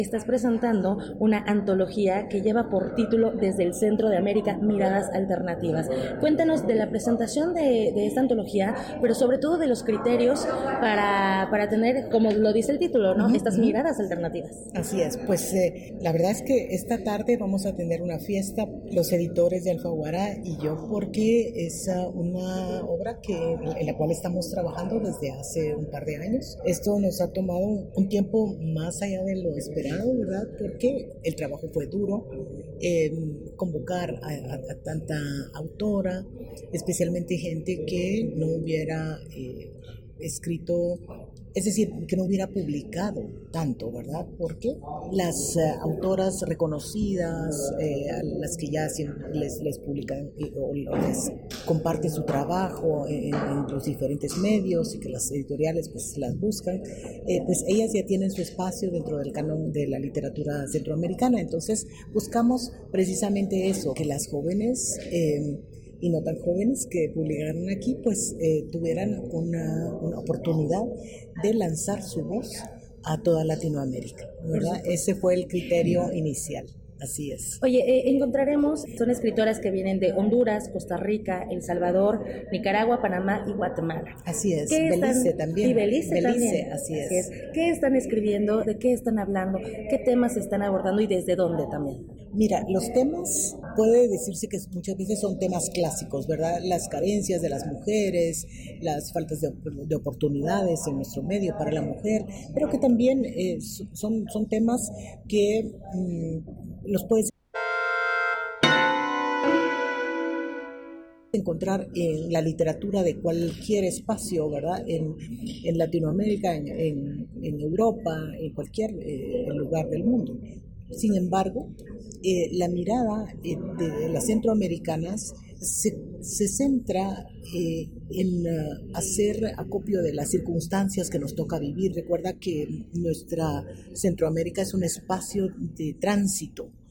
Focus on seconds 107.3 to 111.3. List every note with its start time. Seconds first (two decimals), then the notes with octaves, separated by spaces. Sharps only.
107.54 A4 A#4 C5 E5 F5
108.63 C4 D4 F#4 B4 F#5
109.43 C#4 E4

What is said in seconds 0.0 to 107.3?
estás presentando una antología que lleva por título Desde el Centro de América Miradas Alternativas. Cuéntanos de la presentación de, esta antología, pero sobre todo de los criterios para, para tener, como lo dice el título, ¿no? Estas miradas alternativas. Así es, pues eh, la verdad es que esta tarde vamos a tener una fiesta, los editores de Alfaguara y yo, porque es uh, una obra que, en la cual estamos trabajando desde hace un par de años. Esto nos ha tomado un tiempo más allá de lo esperado, ¿verdad? Porque el trabajo fue duro, eh, convocar a, tanta autora, especialmente gente que no hubiera eh, escrito es decir, que no hubiera publicado tanto, ¿verdad? Porque las eh, autoras reconocidas, eh, las que ya les, les publican o les comparten su trabajo en, los diferentes medios y que las editoriales pues las buscan, eh, pues ellas ya tienen su espacio dentro del canon de la literatura centroamericana. Entonces buscamos precisamente eso, que las jóvenes y no tan jóvenes que publicaron aquí, pues eh, tuvieran una, una, oportunidad de lanzar su voz a toda Latinoamérica, ¿verdad? Ese fue el criterio inicial. Así es. Oye, eh, encontraremos, son escritoras que vienen de Honduras, Costa Rica, El Salvador, Nicaragua, Panamá y Guatemala. Así es, Belice también. Y Belice, también. Así, es. ¿Qué están escribiendo? ¿De qué están hablando? ¿Qué temas están abordando y desde dónde también? Mira, los temas puede decirse que muchas veces son temas clásicos, ¿verdad? Las carencias de las mujeres, las faltas de, oportunidades en nuestro medio para la mujer, pero que también eh, son, son temas que... Mm, los puedes